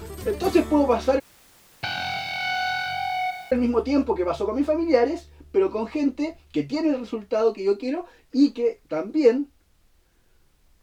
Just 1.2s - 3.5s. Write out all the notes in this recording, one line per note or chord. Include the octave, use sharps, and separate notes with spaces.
F#5 G5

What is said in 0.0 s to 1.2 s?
entonces puedo pasar